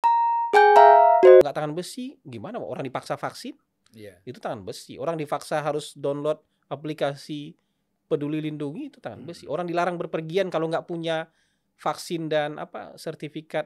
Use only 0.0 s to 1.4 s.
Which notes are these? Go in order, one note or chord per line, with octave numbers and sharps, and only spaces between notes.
A#5
G#4 G5 G#5 G6
E5 F5 A#5
F#4 C5 D#5